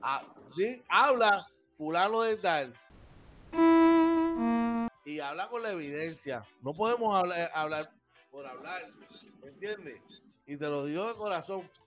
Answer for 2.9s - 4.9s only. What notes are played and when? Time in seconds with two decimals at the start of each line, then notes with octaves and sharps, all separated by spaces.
3.55 E4
4.38 A#3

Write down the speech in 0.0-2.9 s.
habla fulano de tal